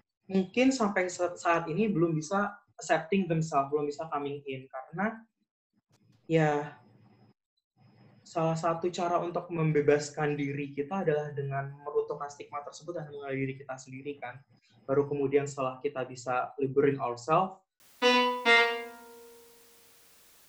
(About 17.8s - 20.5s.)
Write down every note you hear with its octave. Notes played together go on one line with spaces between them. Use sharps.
B3
A#3